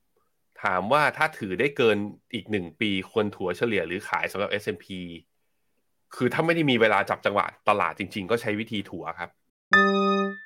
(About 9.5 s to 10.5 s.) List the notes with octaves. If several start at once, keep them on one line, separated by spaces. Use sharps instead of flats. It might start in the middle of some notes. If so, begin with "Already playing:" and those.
G3 D#6 A6